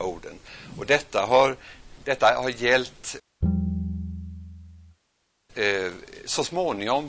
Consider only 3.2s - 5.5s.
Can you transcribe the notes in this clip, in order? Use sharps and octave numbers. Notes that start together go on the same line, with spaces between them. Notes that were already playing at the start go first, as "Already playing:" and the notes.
E2 F3 G3